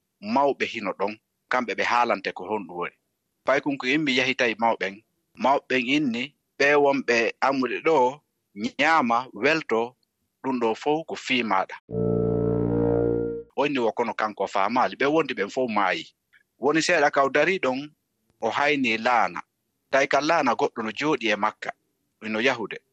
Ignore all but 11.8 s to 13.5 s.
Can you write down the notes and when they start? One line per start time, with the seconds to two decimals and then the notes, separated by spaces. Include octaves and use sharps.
11.91 A#1 A4
12.68 A#4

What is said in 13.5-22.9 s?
Wonni wokkono kanko faamaali ɓe wondi ɓen fof maayi. Woni seeɗa kaw dari ɗon o hayni laana. Tawi ka laana goɗɗo no jooɗi e makka ino yahude.